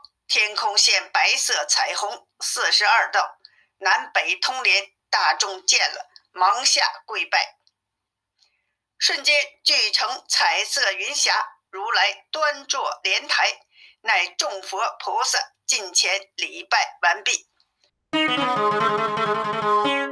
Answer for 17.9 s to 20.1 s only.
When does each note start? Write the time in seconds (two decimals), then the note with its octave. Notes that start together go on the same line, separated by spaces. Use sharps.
18.13 D#4
18.28 B3
18.37 C#4
18.41 B3
18.56 G#3
18.71 G#3
18.80 A3
18.89 G#3
18.97 A3
19.08 G#3
19.17 A3
19.26 G#3
19.34 A3
19.44 G#3
19.53 A3
19.62 G#3
19.84 C#4